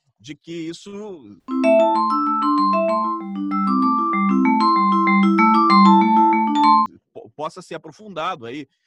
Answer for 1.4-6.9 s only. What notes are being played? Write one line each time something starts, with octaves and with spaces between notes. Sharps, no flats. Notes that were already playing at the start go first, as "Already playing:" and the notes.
C4 E4
A3 E5
E4 A5
A3 C6
D4 E6
A3 E6
D4 C6
G3 C6
E4 E5
A3 C6
E4
G3
D4
G3 E6
C4 E4 D6
A3 D6
E4
G3
C4 E4
A3
E4 C6
G3
E4
G3
E4
A3 E6
E4 D6
G3 C6
E4 A5
A3
E4
A3
D4
A5
A3 C6